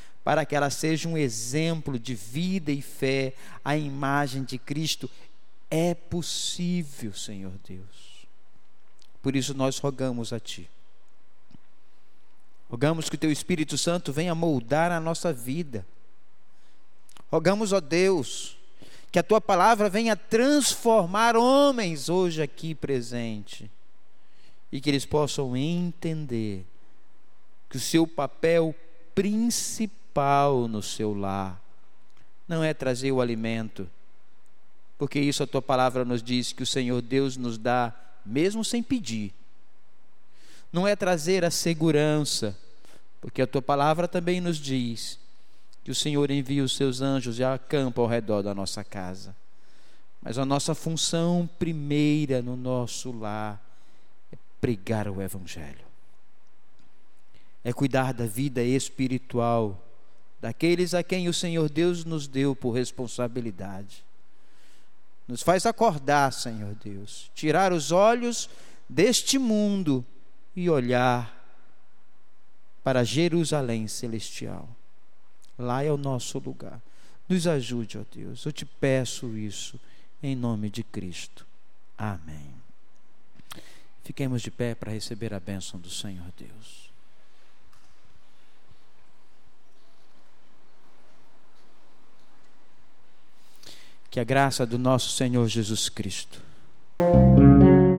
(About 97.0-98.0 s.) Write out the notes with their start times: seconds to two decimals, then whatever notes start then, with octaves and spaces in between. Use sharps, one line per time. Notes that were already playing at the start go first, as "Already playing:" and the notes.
Already playing: F3
97.14 C2
97.37 C#3
97.61 F#3